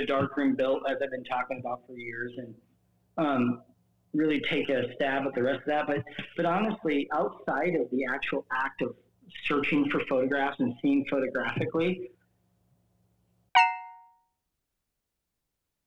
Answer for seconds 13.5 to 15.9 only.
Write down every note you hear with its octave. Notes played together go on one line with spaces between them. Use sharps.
F#5 A#5 C7 E7